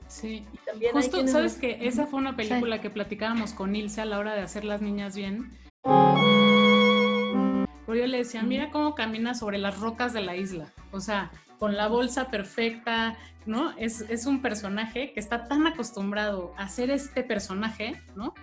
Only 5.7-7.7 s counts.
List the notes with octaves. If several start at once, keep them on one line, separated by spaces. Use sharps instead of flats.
D3 F#3 C4 G#4
G#3 B4 C#6
G3 C4